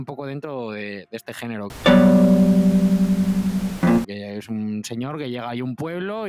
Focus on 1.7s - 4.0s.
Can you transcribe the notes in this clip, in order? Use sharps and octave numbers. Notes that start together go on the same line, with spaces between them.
F#3 G3 B3 C#5 D5
F2 A#2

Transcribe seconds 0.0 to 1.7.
poco dentro de, de, este género,